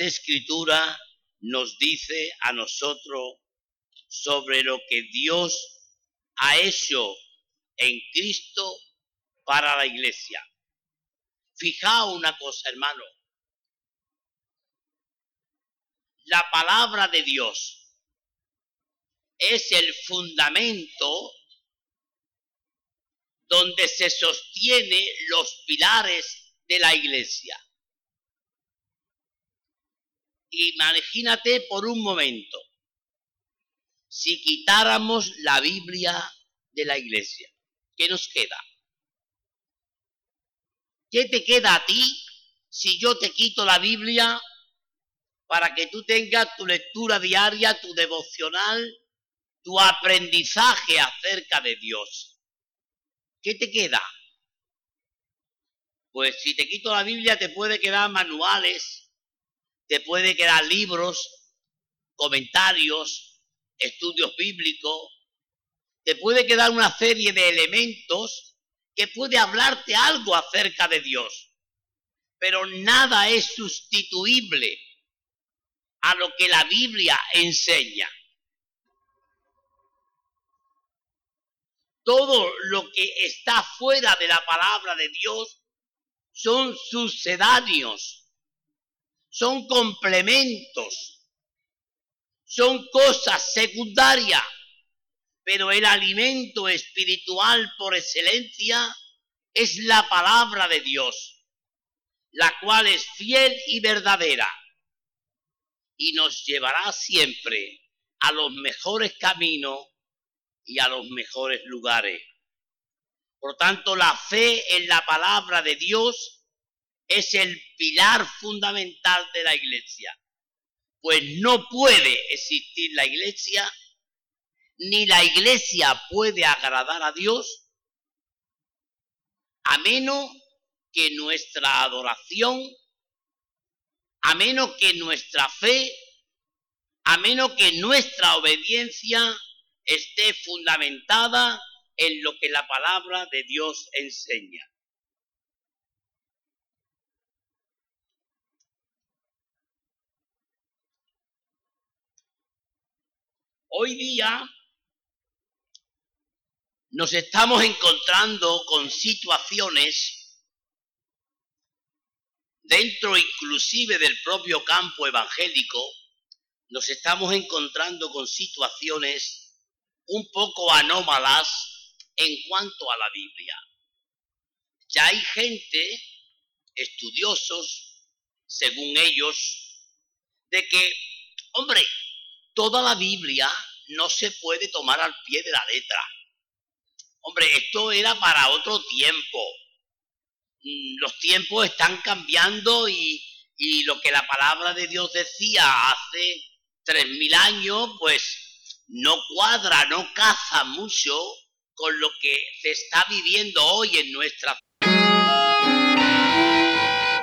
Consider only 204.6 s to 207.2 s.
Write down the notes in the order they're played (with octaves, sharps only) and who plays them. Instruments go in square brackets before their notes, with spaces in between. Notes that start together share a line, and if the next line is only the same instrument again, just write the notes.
[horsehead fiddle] F#3 G#3 [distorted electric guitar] G#4
[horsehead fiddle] F5
C4 D4
[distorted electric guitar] B4 A#5
[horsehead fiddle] E4 G5
G5